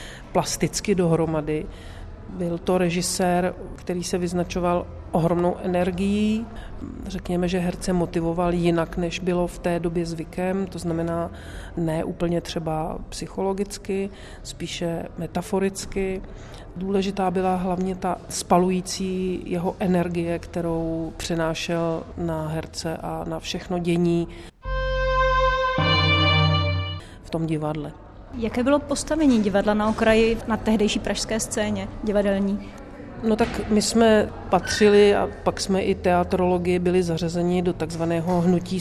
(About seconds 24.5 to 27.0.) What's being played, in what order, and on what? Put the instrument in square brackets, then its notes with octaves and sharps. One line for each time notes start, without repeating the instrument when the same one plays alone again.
[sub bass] F#1 [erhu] C5
[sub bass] F#2 [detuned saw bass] D#3 [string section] D5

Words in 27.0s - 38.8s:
v tom divadle. Jaké bylo postavení divadla na okraji na tehdejší pražské scéně divadelní? No tak my jsme patřili a pak jsme i teatrologii byli zařazeni do takzvaného hnutí